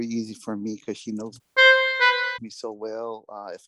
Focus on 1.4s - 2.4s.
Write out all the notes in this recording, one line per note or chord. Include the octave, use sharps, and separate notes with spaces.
C5
B4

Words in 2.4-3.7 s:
me so well. Uh, if